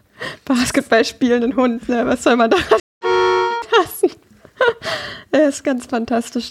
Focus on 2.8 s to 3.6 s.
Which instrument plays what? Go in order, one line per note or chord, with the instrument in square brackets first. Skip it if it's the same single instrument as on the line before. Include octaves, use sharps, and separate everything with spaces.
[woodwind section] F#4 A4 [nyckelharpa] A#4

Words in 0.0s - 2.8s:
Basketball spielenden Hund. Ne? Was soll man daran